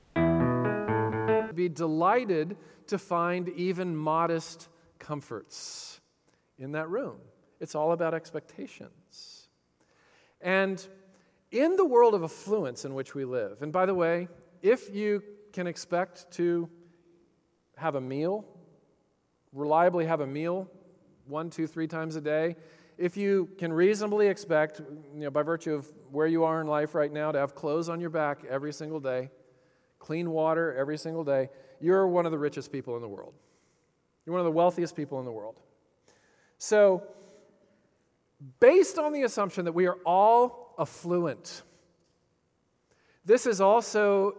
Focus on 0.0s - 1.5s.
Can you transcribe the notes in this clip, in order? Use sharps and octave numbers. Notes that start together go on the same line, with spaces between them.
E2 E4
B2
G#3
A2
A2
A3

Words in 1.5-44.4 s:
be delighted to find even modest comforts in that room. It's all about expectations. And in the world of affluence in which we live, and by the way, if you can expect to have a meal, reliably have a meal one, two, three times a day, if you can reasonably expect, you know, by virtue of where you are in life right now, to have clothes on your back every single day, clean water every single day, you're one of the richest people in the world. You're one of the wealthiest people in the world. So, based on the assumption that we are all affluent, this is also